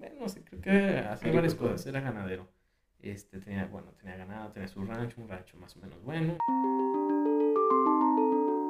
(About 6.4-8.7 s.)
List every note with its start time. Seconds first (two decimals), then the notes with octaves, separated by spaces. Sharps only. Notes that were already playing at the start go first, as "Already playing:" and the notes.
Already playing: A#5
6.48 C4
6.64 G4
6.79 G4
6.94 D4
7.09 D4
7.25 A4
7.40 A4
7.56 G4 D6
7.70 C4 C6
7.86 D#4 A5
8.01 C4 A#5
8.17 A4
8.32 D4
8.48 F#4